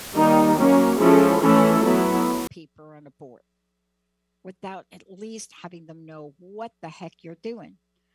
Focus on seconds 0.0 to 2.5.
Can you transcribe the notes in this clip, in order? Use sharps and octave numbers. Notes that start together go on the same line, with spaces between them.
D#3 G3 A#3 D#4
F#3 A#3 C#4
F3 G#3 C#4 E4 A4
E3 A3 C#4 E4 A4
F#3 B3 E4